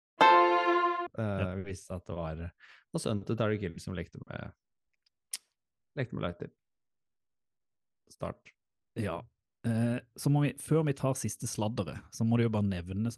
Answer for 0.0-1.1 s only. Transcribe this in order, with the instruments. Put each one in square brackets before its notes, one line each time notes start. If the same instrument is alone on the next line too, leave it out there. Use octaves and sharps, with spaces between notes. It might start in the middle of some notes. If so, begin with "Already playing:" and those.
[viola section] F4 [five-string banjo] A4 C5